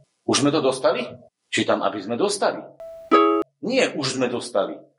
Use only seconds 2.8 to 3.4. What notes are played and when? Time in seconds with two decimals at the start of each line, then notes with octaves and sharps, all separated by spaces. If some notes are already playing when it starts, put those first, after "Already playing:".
Already playing: E5
3.11 E4 G#4 C#5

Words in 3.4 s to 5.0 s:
Nie, už sme dostali.